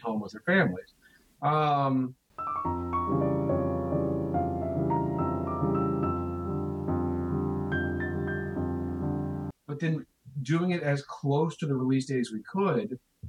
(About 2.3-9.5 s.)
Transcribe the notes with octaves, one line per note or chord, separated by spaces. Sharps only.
E6
D6
C#6
F2 A#5
C#6
C#3 E3 G3
D5
F2 C#5
C#3 E3 G3 D5
F2 F5
E5
C#3 E3 G3
A#5
F2 E6
D6
C#3 E3 G3
E6
F2 E6
D3 G3
F2
D3 G3
F2 G6
A6
D3 G3
G6
F2
D3 G3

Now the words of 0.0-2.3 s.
home with their families. Um,